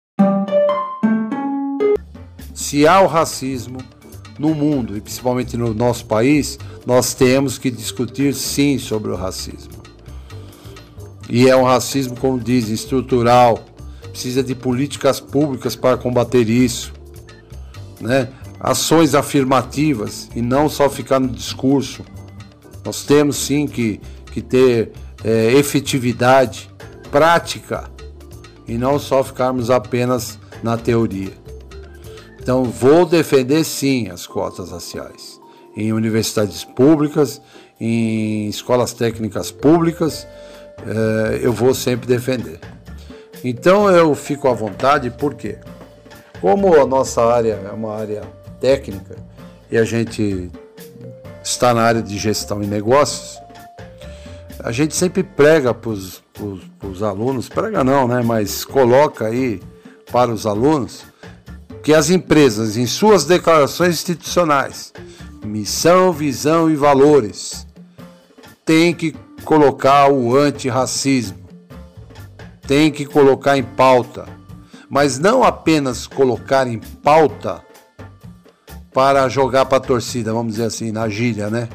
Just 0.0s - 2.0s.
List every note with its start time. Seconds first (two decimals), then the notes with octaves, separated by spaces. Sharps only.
0.19 G3
0.48 D5
0.69 C6
1.03 A3
1.32 C#4
1.80 G#4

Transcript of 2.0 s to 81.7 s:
Se há o racismo no mundo e principalmente no nosso país, nós temos que discutir sim sobre o racismo. E é um racismo, como dizem, estrutural. Precisa de políticas públicas para combater isso. Né? Ações afirmativas e não só ficar no discurso. Nós temos sim que, que ter é, efetividade prática e não só ficarmos apenas na teoria. Então, vou defender sim as cotas raciais em universidades públicas, em escolas técnicas públicas, é, eu vou sempre defender. Então, eu fico à vontade, por quê? Como a nossa área é uma área técnica e a gente está na área de gestão e negócios, a gente sempre prega para os alunos, prega não, né? Mas coloca aí para os alunos que as empresas, em suas declarações institucionais, missão, visão e valores, têm que colocar o antirracismo, tem que colocar em pauta, mas não apenas colocar em pauta para jogar para a torcida, vamos dizer assim, na gíria, né?